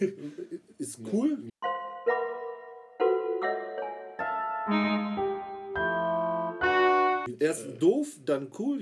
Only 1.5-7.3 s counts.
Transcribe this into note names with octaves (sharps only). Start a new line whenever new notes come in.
C5 F5 C6
A#4 B4 E5 F#5 B5 D6
F4 F#4 A4 B4 C5 F#5
C#5 D#5 E5 F#5 D6 E6
C#5 G#5
E5 F5 A5
G#3 D#4
G4
F3 A3 E4 G6
D4 F#4 B4 F#6